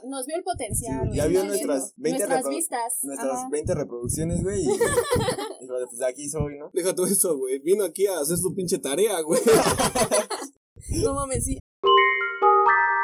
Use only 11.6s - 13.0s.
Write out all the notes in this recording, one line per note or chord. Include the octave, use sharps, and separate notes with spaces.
G4 A#4 C6 F#7
A#6 C7 C#7
F6
G4 A#4 G#5 D#6
A#5 D6 E6 G6 A6 B6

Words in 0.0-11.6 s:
nos vio el potencial, Sí, güey. ya vio nuestras viendo. 20 Nuestras reprodu- vistas. Nuestras Ajá. 20 reproducciones, güey. Y dijo, pues de aquí soy, ¿no? Deja todo eso, güey. Vino aquí a hacer su pinche tarea, güey. No mames, sí.